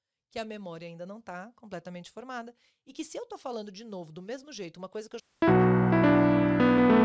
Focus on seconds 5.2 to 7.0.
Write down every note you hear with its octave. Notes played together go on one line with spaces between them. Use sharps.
E4
B1 B2 F#3 F#4
E4
D4
B3
B3
A3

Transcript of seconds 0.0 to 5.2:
que a memória ainda não está completamente formada e que se eu estou falando de novo do mesmo jeito, uma coisa que eu